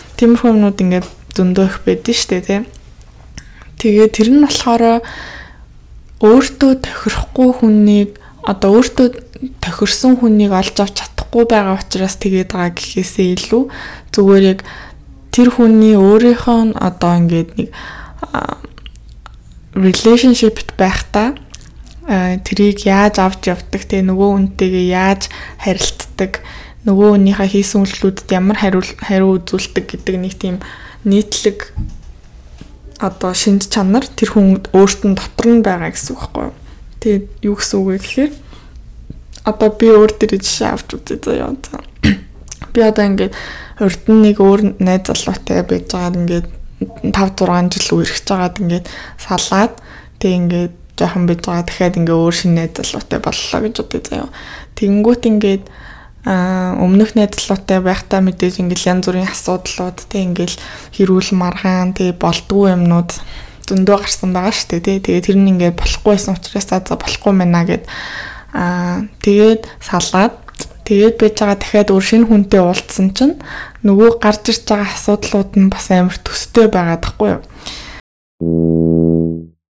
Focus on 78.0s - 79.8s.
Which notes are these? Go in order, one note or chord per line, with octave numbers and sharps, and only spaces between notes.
E2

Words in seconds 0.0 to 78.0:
Тиймэрхүү юмнууд ингээ зөндөө их байдэн штэ тий. Тэгээ тэр нь болохоор өөртөө тохирохгүй хүнийг одоо өөртөө тохирсон хүнийг олж авч чадахгүй байгаа учраас тэгээд байгаа гэхээсээ илүү зүгээр яг тэр хүний өөрийнхөө одоо ингээд нэг relationship-т байхдаа тэрийг яаж авч явдаг те нөгөө хүнтэйгээ яаж харилцдаг нөгөө хүнийхээ хийсэн үйлдэлүүдэд ямар хариу хариу үзүүлдэг гэдэг нэг тийм нийтлэг одоо шинж чанар тэр хүн өөрт нь дотор нь байгаа гэсэн үг байхгүй юу. Тэгээд юу гэсэн үг вэ гэхээр одоо би өөр дээр жишээ авч үзье заяа. Би одоо ингээд урд нь нэг өөр найз залуутай байж байгаад ингээд 5 6 жил үерхэж байгаад ингээд салаад тэг ингээд жоохон бий байгаа. Дахиад ингээ өөр шинэ найз залуутай боллоо гэж бодъё заяа. Тэнгүүт ингээд а өмнөх найз залуутай байхдаа мэдээж ингээл янз бүрийн асуудлууд тэг ингээл хэрүүл маргаан тэг болдгоо юмнууд зөндөө гарсан байгаа шүү дээ тий. Тэгээд тэр нь ингээд болохгүй байсан учраас за болохгүй мэнэ гэд аа тэгээд салаад тэгээд байж байгаа дахиад өөр шинэ хүнтэй уулзсан чинь нөгөө гарч ирж байгаа асуудлууд нь бас амар төстэй байгаа тахгүй юу.